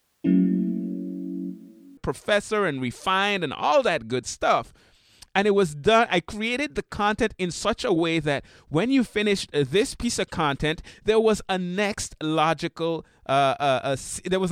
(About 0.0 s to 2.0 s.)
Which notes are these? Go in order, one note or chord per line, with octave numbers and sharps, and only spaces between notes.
F#3 A3 A#3 C#4 E4